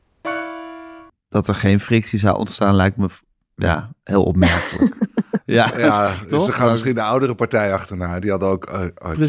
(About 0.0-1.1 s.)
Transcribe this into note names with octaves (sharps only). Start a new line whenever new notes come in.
E4 D5 F5 C#6 F#6 C#7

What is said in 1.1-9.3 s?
dat er geen frictie zou ontstaan lijkt me ja, heel opmerkelijk. ja, Ja, Toch? ze gaan misschien de oudere partij achterna. Die hadden ook eh, Precies.